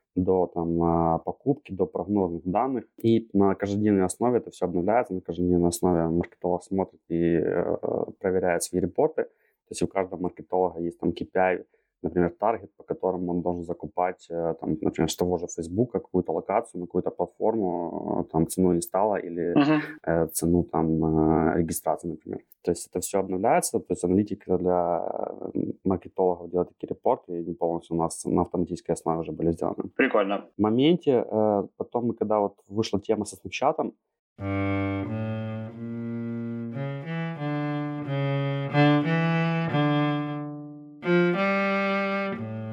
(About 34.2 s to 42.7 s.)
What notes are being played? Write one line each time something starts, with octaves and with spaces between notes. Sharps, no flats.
G2
A2
A#2
C#3
E3
D3
C#3
D3
E3
D3
F3
G3
A2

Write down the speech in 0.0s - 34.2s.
до там, покупки, до прогнозных данных. И на каждодневной основе это все обновляется, на каждодневной основе маркетолог смотрит и э, проверяет свои репорты. То есть у каждого маркетолога есть там KPI, например, таргет, по которому он должен закупать, э, там, например, с того же Facebook какую-то локацию, на какую-то платформу, э, там, цену инсталла или uh-huh. цену там регистрации, например. То есть это все обновляется, то есть аналитика для маркетологов делает такие репорты, и не полностью у нас на автоматической основе уже были сделаны. Прикольно. В моменте, потом, когда вот вышла тема со Snapchat,